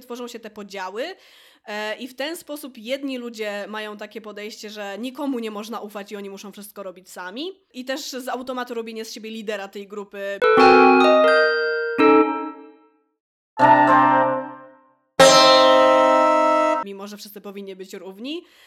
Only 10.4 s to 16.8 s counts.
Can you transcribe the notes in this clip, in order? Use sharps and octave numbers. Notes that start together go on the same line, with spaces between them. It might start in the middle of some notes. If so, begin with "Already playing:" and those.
A4 B4
C4 F#4 A#4 G5 G#5 F6
D#5 D#6
A#4 G6
C#4 D#4 A4
C3 D4 A5 A#5
C4 C5 D6
C4 D#4 E5